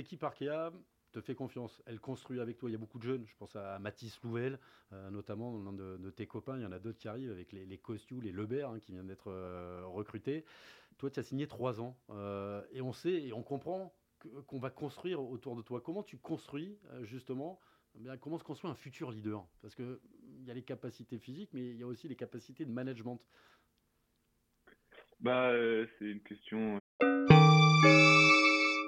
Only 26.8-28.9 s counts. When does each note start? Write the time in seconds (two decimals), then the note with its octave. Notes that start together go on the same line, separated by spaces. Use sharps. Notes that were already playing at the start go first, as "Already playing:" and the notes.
27.00 C#4 B4 D5
27.30 D#3 A4 G5 D6
27.83 D#4 G#4 C#5 E6 C#7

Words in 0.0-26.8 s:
équipe Arkea, te fait confiance. Elle construit avec toi. Il y a beaucoup de jeunes. Je pense à Mathis Louvel, euh, notamment l'un de, tes copains. Il y en a d'autres qui arrivent avec les, les les Lebert, hein, qui viennent d'être euh, recrutés. Toi, tu as signé trois ans. Euh, et on sait et on comprend qu'on va construire autour de toi. Comment tu construis, justement eh Comment se construit un futur leader? Parce qu'il y a les capacités physiques, mais il y a aussi les capacités de management. Bah, euh, c'est une question,